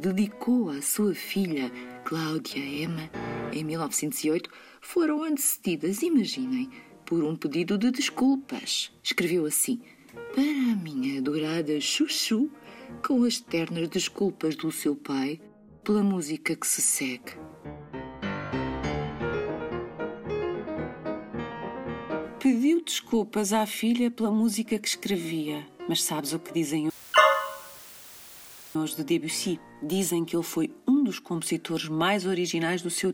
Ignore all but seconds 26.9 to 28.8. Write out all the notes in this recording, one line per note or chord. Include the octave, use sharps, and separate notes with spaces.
C#5 D#5 A5 C6 F6 F#6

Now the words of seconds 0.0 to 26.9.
dedicou à sua filha Cláudia Emma em 1908 foram antecedidas, imaginem, por um pedido de desculpas. Escreveu assim: Para a minha adorada Chuchu, com as ternas desculpas do seu pai pela música que se segue. Pediu desculpas à filha pela música que escrevia. Mas sabes o que dizem